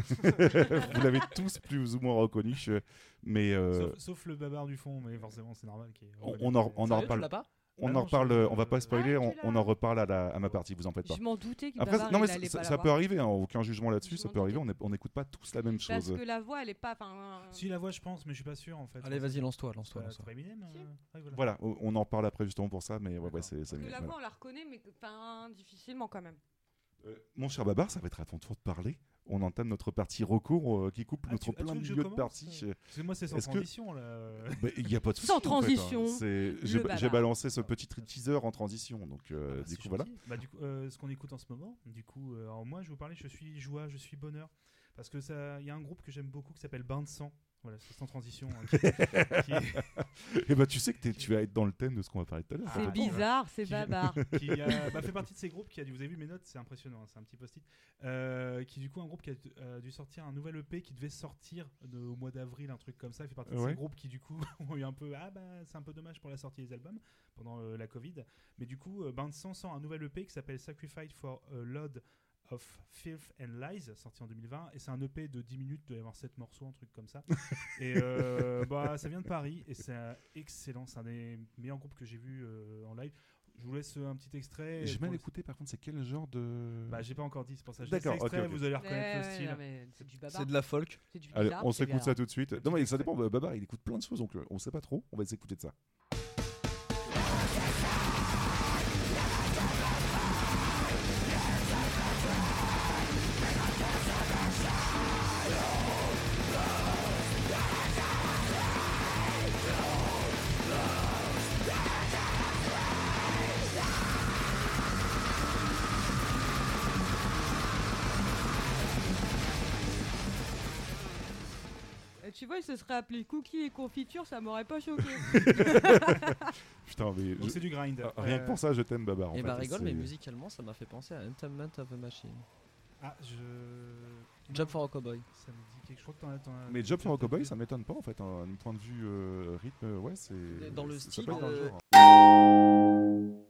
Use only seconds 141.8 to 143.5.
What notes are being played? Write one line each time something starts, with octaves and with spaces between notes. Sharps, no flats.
G#2 G4 A#5